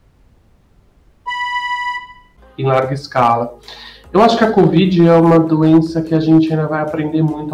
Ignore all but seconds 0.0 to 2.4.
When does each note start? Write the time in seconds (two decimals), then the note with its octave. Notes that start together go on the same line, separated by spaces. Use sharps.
1.27 B5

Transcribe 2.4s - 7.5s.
em, larga escala. Eu acho que a Covid é uma doença que a gente ainda vai aprender muito